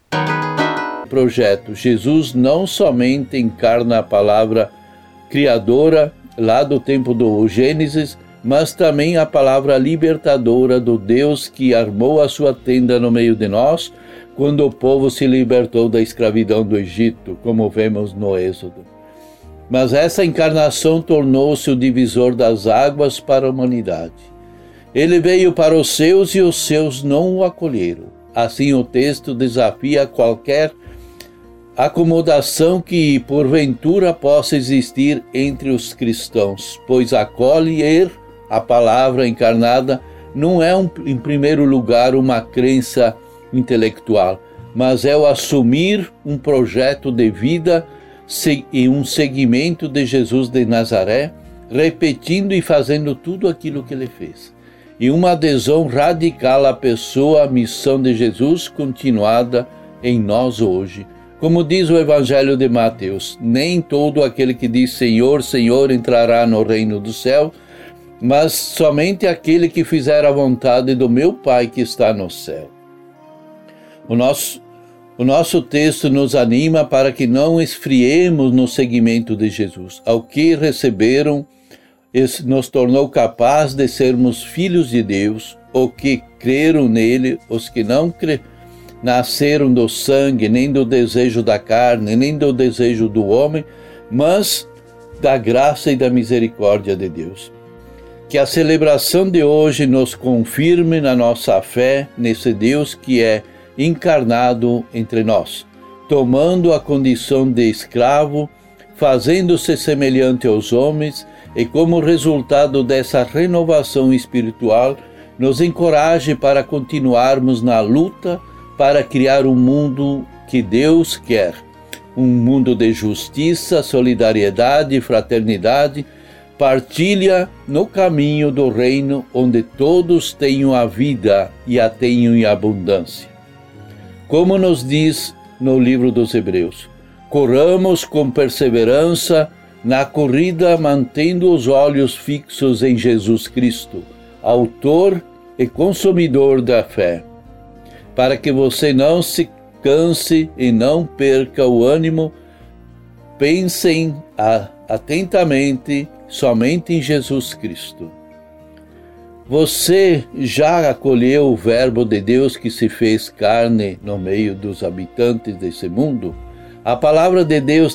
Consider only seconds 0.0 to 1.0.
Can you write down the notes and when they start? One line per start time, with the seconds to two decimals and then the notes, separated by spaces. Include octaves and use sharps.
0.12 D#3 F#3 B3 D#4 C#5
0.27 B3 G#4 B4
0.42 G#4
0.57 D4 D#4 F#4 B4 E5
0.77 B4